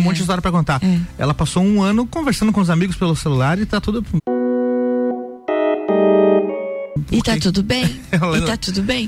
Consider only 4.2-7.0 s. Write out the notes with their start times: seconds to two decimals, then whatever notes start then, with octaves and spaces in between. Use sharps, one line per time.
4.27 B3 F#4
5.48 D#4 F#4 G#4 D#5 E5
5.89 G3 A3 D#4 G4 G#4 D#5
6.49 C#5